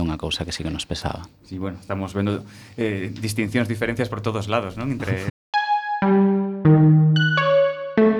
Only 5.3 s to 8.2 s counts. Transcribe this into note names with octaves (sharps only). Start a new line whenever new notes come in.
G#5
G3
D#3
F#6
C#5
A3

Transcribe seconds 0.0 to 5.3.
unha cousa que sí que nos pesaba. Sí, bueno, estamos vendo eh, distincións, diferencias por todos lados, non? Entre